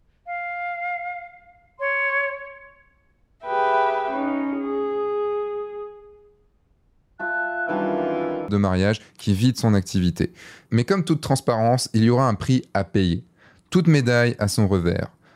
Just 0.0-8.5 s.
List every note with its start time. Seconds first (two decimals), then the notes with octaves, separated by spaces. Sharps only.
0.25 F5
1.79 C#5 C6
3.44 G4 G#4 B4 E5 G5
4.11 C#4 D#4
4.59 G#4
7.19 F4 E5 A5 F#6
7.68 F#2 D#3 E3 G3 D4 F4